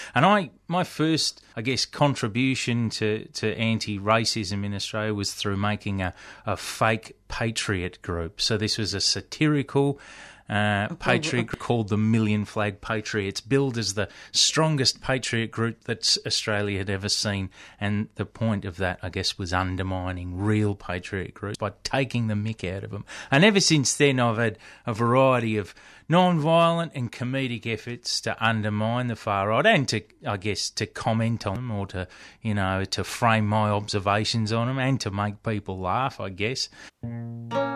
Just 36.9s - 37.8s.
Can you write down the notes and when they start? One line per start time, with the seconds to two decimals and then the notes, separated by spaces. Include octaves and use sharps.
37.03 A#2
37.51 A#3 C#4